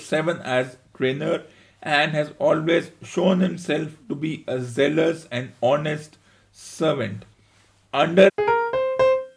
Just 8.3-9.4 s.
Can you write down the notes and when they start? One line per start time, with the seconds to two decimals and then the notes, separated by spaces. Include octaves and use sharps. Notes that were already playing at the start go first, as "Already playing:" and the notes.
8.38 G#4
8.47 A#4
8.73 C5
8.99 C5